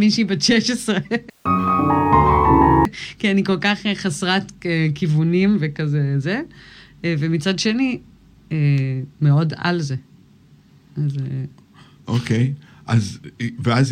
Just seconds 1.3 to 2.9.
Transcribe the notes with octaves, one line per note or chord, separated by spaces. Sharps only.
F#2 C#6 D#6
C#6 D#6
D3
G#5 A#5
D2 A#5 C6
B5 C#6
C#3 E3 A5 B5
G#5 A#5